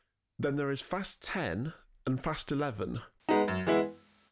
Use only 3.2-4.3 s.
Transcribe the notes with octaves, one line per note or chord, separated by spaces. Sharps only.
G#3 B3 D#4
F#2
E3 G#3 B3 E4